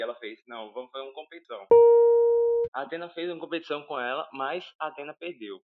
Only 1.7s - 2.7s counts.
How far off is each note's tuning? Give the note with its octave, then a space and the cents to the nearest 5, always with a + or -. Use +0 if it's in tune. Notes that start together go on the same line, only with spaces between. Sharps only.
A#4 +10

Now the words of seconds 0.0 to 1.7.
Ela fez: Não, vamos fazer uma competição.